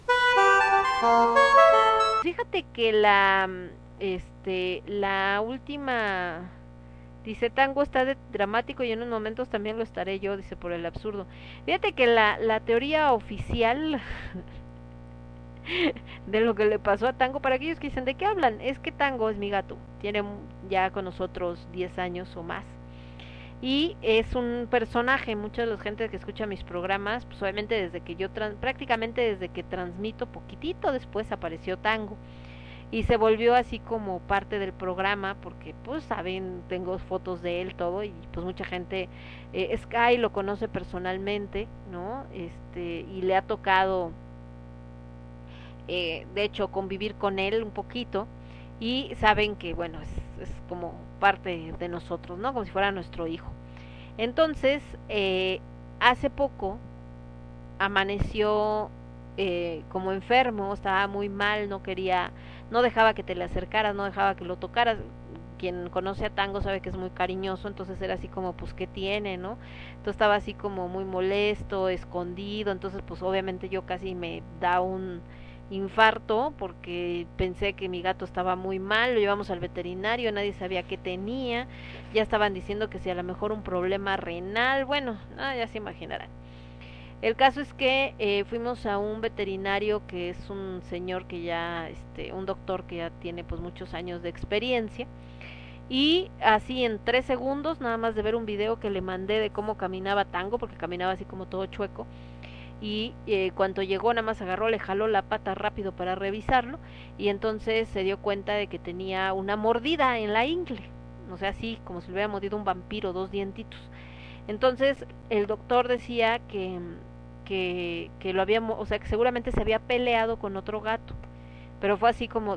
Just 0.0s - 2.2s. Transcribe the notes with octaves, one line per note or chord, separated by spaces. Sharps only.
B4
G4
A5
G4
C6
A#3
C#5
E5
A4
E6